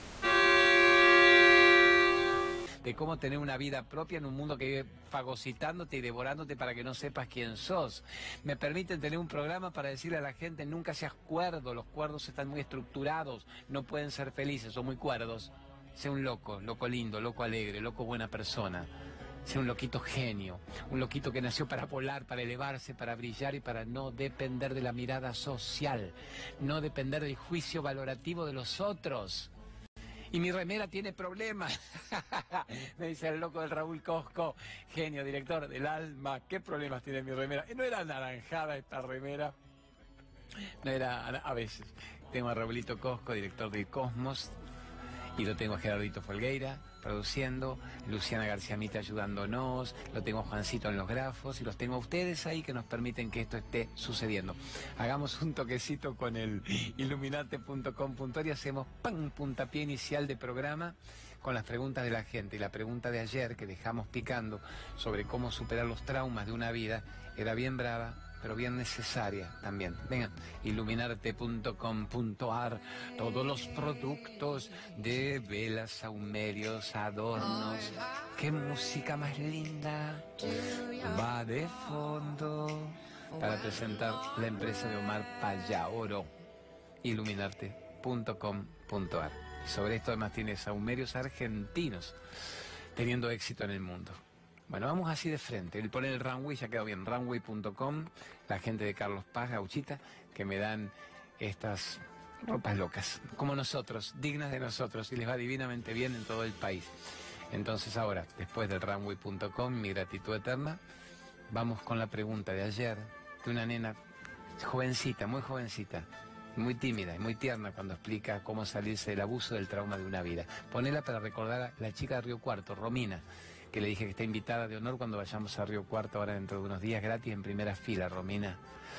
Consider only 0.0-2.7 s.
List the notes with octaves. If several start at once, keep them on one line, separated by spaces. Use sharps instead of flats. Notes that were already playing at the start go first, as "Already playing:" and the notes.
F4 G4 C#5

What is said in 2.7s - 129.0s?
de cómo tener una vida propia en un mundo que vive fagocitándote y devorándote para que no sepas quién sos. Me permiten tener un programa para decirle a la gente, nunca seas cuerdo, los cuerdos están muy estructurados, pueden ser felices, son muy cuerdos. Sea un loco, loco lindo, loco alegre, loco buena persona. Sea un loquito genio, un loquito que nació para volar, para elevarse, para brillar y para no depender de la mirada social, no depender del juicio valorativo de los otros. Y mi remera tiene problemas. Me dice el loco del Raúl Cosco, genio, director del alma. ¿Qué problemas tiene mi remera? Y no era naranjada esta remera. No era a veces. Tengo a Raulito Cosco, director del Cosmos, y lo tengo a Gerardito Folgueira produciendo, Luciana García Mita ayudándonos, lo tengo a Juancito en los grafos y los tengo a ustedes ahí que nos permiten que esto esté sucediendo. Hagamos un toquecito con el iluminate.com.ar y hacemos ¡pam! puntapié inicial de programa con las preguntas de la gente. Y la pregunta de ayer que dejamos picando sobre cómo superar los traumas de una vida era bien brava pero bien necesaria también. Venga, iluminarte.com.ar, todos los productos de velas, saumerios, adornos. Qué música más linda va de fondo para presentar la empresa de Omar Payaoro. Iluminarte.com.ar. Sobre esto además tiene saumerios argentinos teniendo éxito en el mundo. Bueno, vamos así de frente. El poner el runway ya quedó bien. Runway.com, la gente de Carlos Paz, Gauchita, que me dan estas ropas locas, como nosotros, dignas de nosotros, y les va divinamente bien en todo el país. Entonces ahora, después del runway.com, mi gratitud eterna, vamos con la pregunta de ayer, de una nena jovencita, muy jovencita, muy tímida y muy tierna cuando explica cómo salirse del abuso del trauma de una vida. Ponela para recordar a la chica de Río Cuarto, Romina, que le dije que está invitada de honor cuando vayamos a Río Cuarto ahora dentro de unos días gratis en primera fila, Romina.